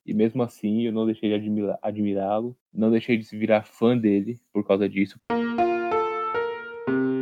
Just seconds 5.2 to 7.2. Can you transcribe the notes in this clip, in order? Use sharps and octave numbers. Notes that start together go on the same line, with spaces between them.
A#3
F4
A4
A#4
C3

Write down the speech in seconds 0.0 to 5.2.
e mesmo assim eu não deixei de admirá-lo, não deixei de se virar fã dele por causa disso,